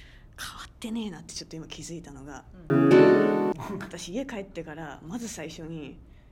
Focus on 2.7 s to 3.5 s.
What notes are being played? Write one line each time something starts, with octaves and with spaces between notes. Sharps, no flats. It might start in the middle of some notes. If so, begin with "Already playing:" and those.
Already playing: C#3 E3 B3
G#3 D4 F#4 A4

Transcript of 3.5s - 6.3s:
私家帰ってからまず最初に